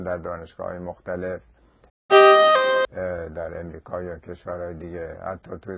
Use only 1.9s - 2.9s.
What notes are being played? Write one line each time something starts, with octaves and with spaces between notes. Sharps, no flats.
G4 D#5
C5